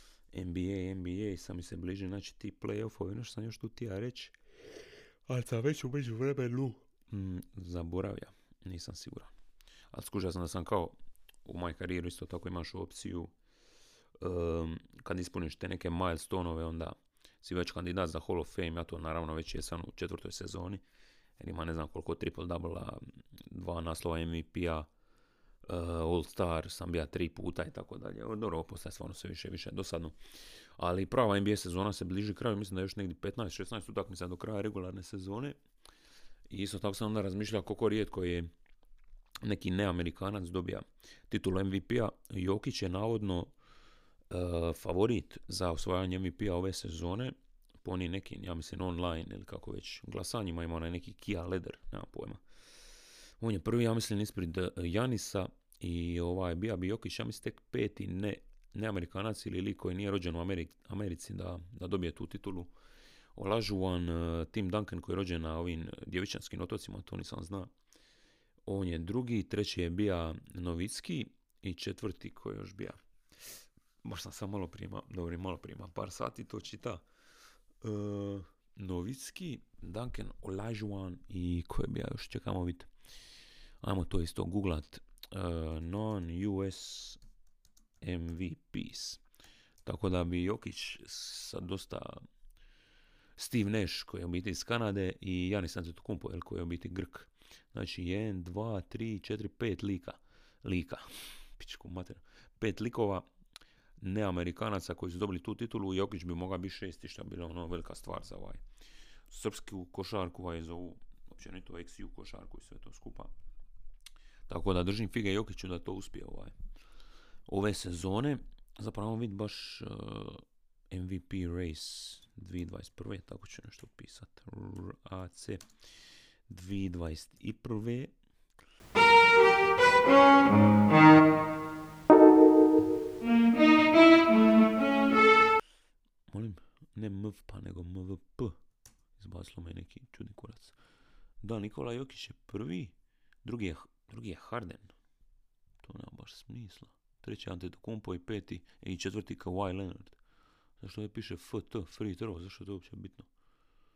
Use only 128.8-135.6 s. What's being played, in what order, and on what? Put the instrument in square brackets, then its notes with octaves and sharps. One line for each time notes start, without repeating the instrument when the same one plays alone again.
[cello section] A#4
G4
B4
C#4
G#2
D#3
[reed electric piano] D#4 F#4 A4 A#4
[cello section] A#3
D#4
E4
A3
C#4
A4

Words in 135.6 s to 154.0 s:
Molim, ne MV pa nego MVP. Izbacilo me neki čudni kurac. Da, Nikola Jokić je prvi. Drugi je, drugi je Harden. To nema baš smisla. Treći Antetokounmpo i peti i četvrti Kawhi Leonard. Zašto je piše FT, free throw, zašto je to uopće bitno?